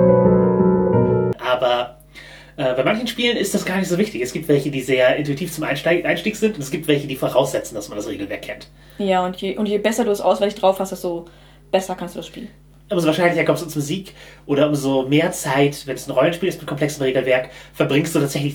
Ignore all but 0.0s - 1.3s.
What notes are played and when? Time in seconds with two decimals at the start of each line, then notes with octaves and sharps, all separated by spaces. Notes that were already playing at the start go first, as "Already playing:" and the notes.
Already playing: B2 F#3 C5 C#5
0.09 B4
0.25 F#3 A4
0.42 A#4
0.59 F#3 A4
0.76 A#4
0.86 B4
0.93 B2 A#4
1.09 A4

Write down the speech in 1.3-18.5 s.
Aber äh, bei manchen Spielen ist das gar nicht so wichtig. Es gibt welche, die sehr intuitiv zum Einsteig, Einstieg sind und es gibt welche, die voraussetzen, dass man das Regelwerk kennt. Ja, und je, und je besser du es auswendig drauf hast, desto besser kannst du das spielen. Umso wahrscheinlicher kommst du zum Sieg oder umso mehr Zeit, wenn es ein Rollenspiel ist mit komplexem Regelwerk, verbringst du tatsächlich